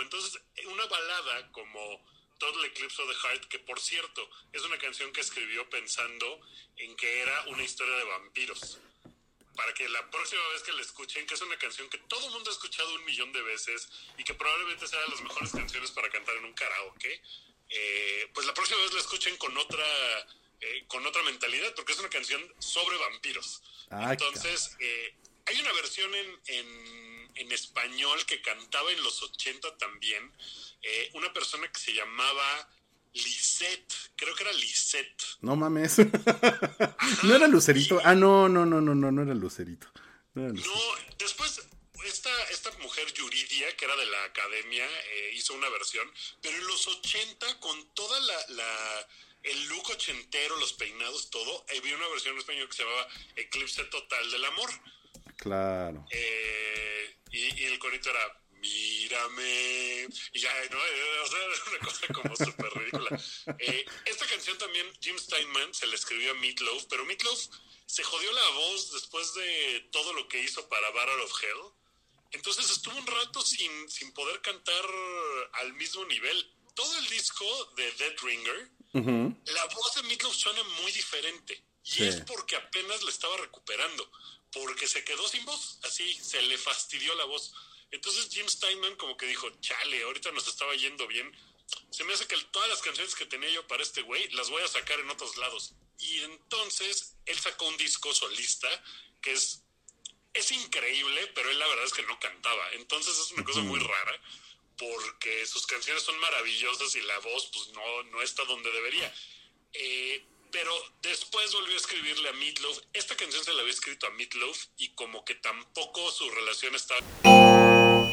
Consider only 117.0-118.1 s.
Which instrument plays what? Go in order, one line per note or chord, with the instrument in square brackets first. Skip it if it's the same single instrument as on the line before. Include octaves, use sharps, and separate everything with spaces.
[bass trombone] A#2 [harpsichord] G3 A#3 C4 [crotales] D#7 F#7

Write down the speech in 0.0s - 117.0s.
Entonces, una balada como Total Eclipse of the Heart, que por cierto es una canción que escribió pensando en que era una historia de vampiros. Para que la próxima vez que la escuchen, que es una canción que todo el mundo ha escuchado un millón de veces y que probablemente sea de las mejores canciones para cantar en un karaoke, eh, pues la próxima vez la escuchen con otra eh, con otra mentalidad, porque es una canción sobre vampiros. Ah, Entonces, eh, hay una versión en, en, en español que cantaba en los 80 también, eh, una persona que se llamaba Lisette, creo que era Lisette. No mames. no era Lucerito. Ah, no, no, no, no, no, no era Lucerito. No era Lucerito. No, después esta, esta mujer Yuridia, que era de la academia, hizo una versión, pero en los 80, con toda la, la- el look ochentero, los peinados, todo, había una versión en español que se llamaba Eclipse Total del Amor. Claro. Eh, y, y el corito era mírame y ya no Eh, o sea, era una cosa como súper ridícula. Eh, esta canción también Jim Steinman se la escribió a Meatloaf pero Meatloaf se jodió la voz después de todo lo que hizo para Battle of Hell. Entonces estuvo un rato sin, sin poder cantar al mismo nivel. Todo el disco de Dead Ringer la voz de Meatloaf suena muy diferente. Y Sí. es porque apenas la estaba recuperando. Porque se quedó sin voz. Así, se le fastidió la voz. Entonces Jim Steinman como que dijo, chale, ahorita nos estaba yendo bien. Se me hace que todas las canciones que tenía yo para este güey las voy a sacar en otros lados. Y entonces él sacó un disco solista que es es increíble, pero él la verdad es que no cantaba. Entonces es una cosa muy rara porque sus canciones son maravillosas y la voz pues no, no está donde debería. Eh, pero después volvió a escribirle a Meatloaf. Esta canción se la había escrito a Meatloaf y como que tampoco su relación estaba